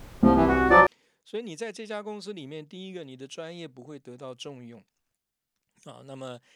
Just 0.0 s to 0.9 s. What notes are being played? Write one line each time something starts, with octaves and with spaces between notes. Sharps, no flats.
C2 F3
E3
F#4
F3 F#3 F#4 D5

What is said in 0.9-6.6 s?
所以你在这家公司里面，第一个，你的专业不会得到重用。啊，那么